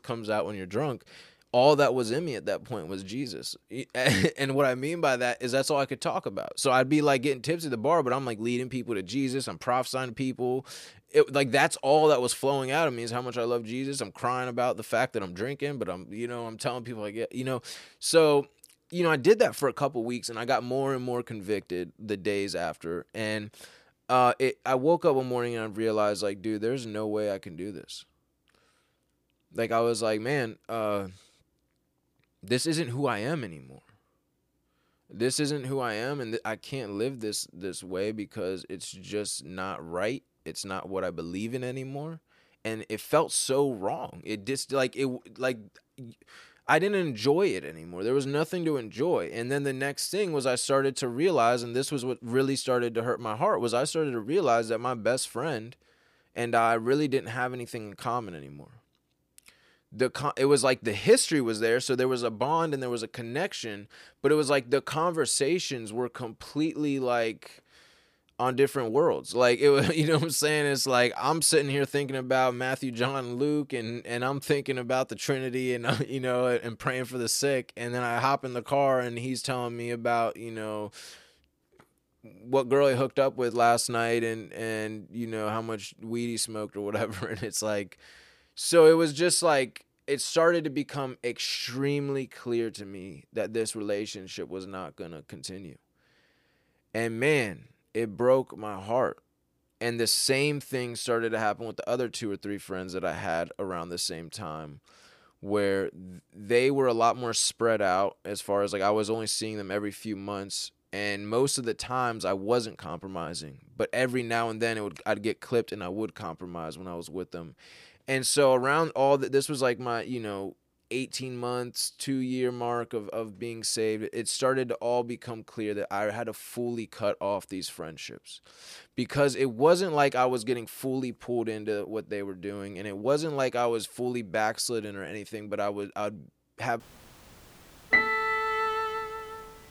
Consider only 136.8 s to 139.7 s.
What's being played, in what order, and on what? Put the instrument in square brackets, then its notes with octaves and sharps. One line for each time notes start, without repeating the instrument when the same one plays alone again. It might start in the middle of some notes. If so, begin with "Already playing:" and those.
[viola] A4 [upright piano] B6